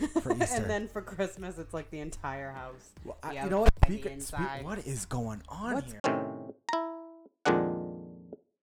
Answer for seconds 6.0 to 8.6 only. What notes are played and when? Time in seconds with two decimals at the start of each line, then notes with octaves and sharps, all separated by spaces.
6.04 A2 C3 D#3 C4 C#4
6.69 E4 A#5
7.45 F2 A#2 D#3 G#3 D4 F#5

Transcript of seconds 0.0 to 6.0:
for Easter. and then for Christmas, it's like the entire house. Well, I- you know what? Speak, speak, what is going on What's here?